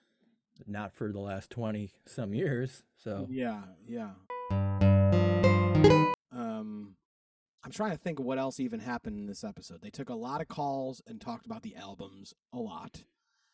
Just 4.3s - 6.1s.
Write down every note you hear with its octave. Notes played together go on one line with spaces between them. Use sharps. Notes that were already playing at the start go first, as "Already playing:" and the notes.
Already playing: B4
G2
G2
F3
G2 C5
D#3
G#4
B4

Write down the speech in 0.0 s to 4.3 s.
Not for the last twenty some years. So Yeah, yeah.